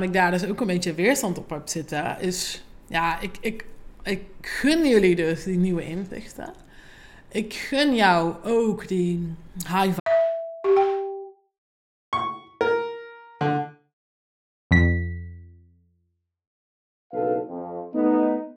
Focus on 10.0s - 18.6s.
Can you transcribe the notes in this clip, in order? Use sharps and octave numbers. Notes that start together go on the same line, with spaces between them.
E5
G4
G5
C#6
A#4
D3
F2 B6
F#1 B1 A4 B4 F5
F2
A3 B3 D#4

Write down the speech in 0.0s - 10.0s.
ik daar dus ook een beetje weerstand op heb zitten, is ja, ik, ik, ik gun jullie dus die nieuwe inzichten. Ik gun jou ook die high